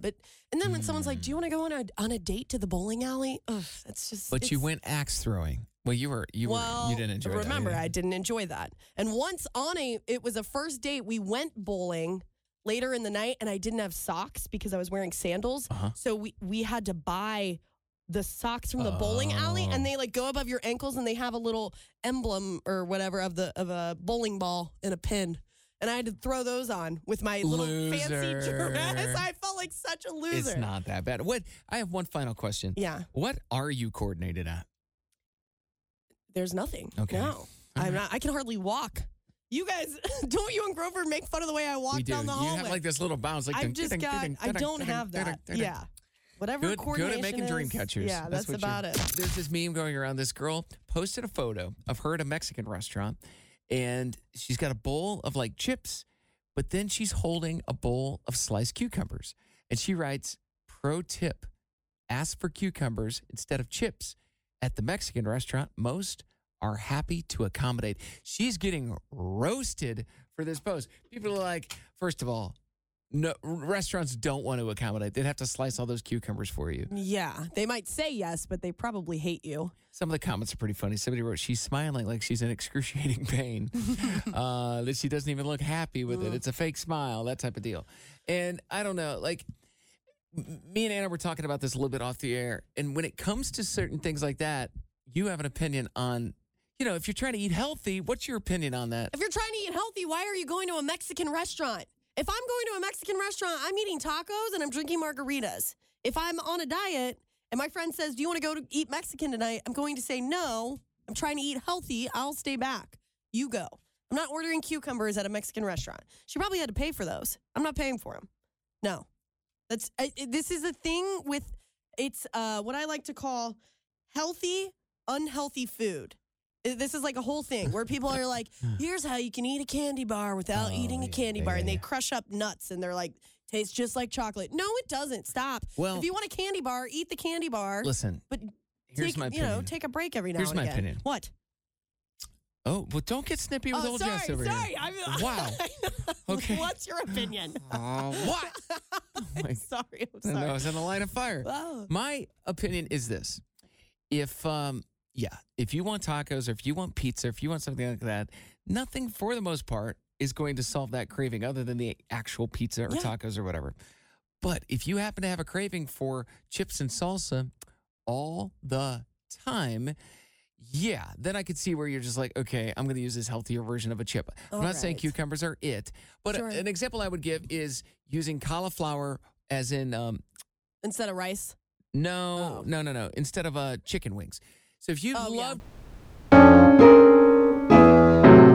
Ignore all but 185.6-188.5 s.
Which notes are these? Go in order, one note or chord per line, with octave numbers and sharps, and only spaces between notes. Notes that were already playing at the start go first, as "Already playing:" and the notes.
F2 C#4 D4
C4 G#4 A#4
E2 E4 G#4
A2 C3 F#3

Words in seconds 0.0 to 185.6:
But, and then when someone's like, do you want to go on a, on a date to the bowling alley? Ugh, that's just, But you went axe throwing. Well, you were you well, were you didn't enjoy. that Remember. I didn't enjoy that. And once on a, it was a first date. We went bowling later in the night, and I didn't have socks because I was wearing sandals. Uh-huh. So we we had to buy the socks from the bowling alley, and they like go above your ankles, and they have a little emblem or whatever of the of a bowling ball and a pin. And I had to throw those on with my little fancy Loser. dress. I felt like such a loser. It's not that bad. What? I have one final question. Yeah. What are you coordinated at? There's nothing. Okay. No, I'm not. I can hardly walk. You guys, don't you and Grover make fun of the way I walk we do. down the you have like this little bounce. Like I've just got. I don't have that. Yeah. Whatever Good, good coordination at making dream catchers. Yeah, that's, what about it. There's this meme going around. This girl posted a photo of her at a Mexican restaurant, and she's got a bowl of like chips, but then she's holding a bowl of sliced cucumbers, and she writes, "Pro tip: Ask for cucumbers instead of chips at the Mexican restaurant. Most." Are happy to accommodate. She's getting roasted for this post. People are like, first of all, no restaurants don't want to accommodate. They'd have to slice all those cucumbers for you. Yeah, they might say yes, but they probably hate you. Some of the comments are pretty funny. Somebody wrote, "She's smiling like she's in excruciating pain. uh, that she doesn't even look happy with it. It's a fake smile, that type of deal." And I don't know, like me and Anna were talking about this a little bit off the air. And when it comes to certain things like that, you have an opinion on. You know, if you're trying to eat healthy, what's your opinion on that? If you're trying to eat healthy, why are you going to a Mexican restaurant? If I'm going to a Mexican restaurant, I'm eating tacos and I'm drinking margaritas. If I'm on a diet and my friend says, Do you want to go to eat Mexican tonight? I'm going to say, No, I'm trying to eat healthy. I'll stay back. You go. I'm not ordering cucumbers at a Mexican restaurant. She probably had to pay for those. I'm not paying for them. No. That's I, this is a thing with it's uh, what I like to call healthy, unhealthy food. This is like a whole thing where people are like, here's how you can eat a candy bar without Oh, eating a candy yeah, bar. And they yeah. crush up nuts and they're like, tastes just like chocolate. No, it doesn't. Stop. Well- if you want a candy bar, eat the candy bar. Listen, but here's take, my you know, take a break every now Here's and my again. opinion. What? oh, well, don't get snippy with Oh, old sorry, Jess over sorry. here. I'm, Wow. Okay. What's your opinion? Uh, what? Oh my sorry. I'm And sorry. I was in the line of fire. Oh. My opinion is this: if um, yeah, if you want tacos or if you want pizza, if you want something like that, nothing for the most part is going to solve that craving other than the actual pizza or Yeah. tacos or whatever. But if you happen to have a craving for chips and salsa all the time, yeah, then I could see where you're just like, okay, I'm going to use this healthier version of a chip. I'm All not saying cucumbers are it, but Sure. an example I would give is using cauliflower as in um, Instead of rice. no, Oh. no, no, no. Instead of uh, chicken wings. So if you Oh, love yeah.